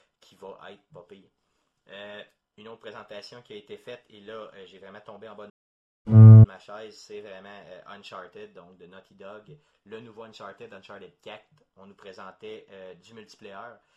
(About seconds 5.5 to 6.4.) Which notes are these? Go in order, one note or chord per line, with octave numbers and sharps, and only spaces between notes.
A2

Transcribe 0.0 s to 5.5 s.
qui va être pas pire. Une autre présentation qui a été faite, et là j'ai vraiment tombé en bas de